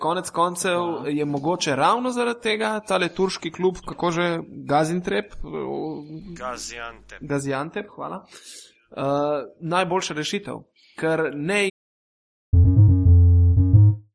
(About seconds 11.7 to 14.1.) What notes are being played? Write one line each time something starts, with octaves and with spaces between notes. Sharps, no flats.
F2
F#2
G#2
F#2
F2
F#2
G#2